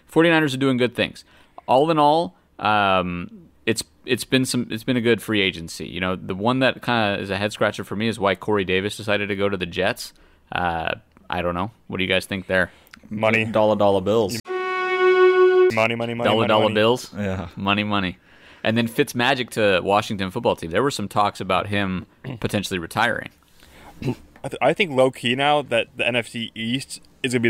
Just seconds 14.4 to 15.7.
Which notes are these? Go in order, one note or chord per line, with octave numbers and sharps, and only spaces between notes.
F#4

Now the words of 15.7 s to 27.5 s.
money, money, money, dollar money, dollar money. bills. Yeah. Money, money. And then Fitz Magic to Washington football team. There were some talks about him potentially retiring. I, th- I think low key now that the NFC East is going to be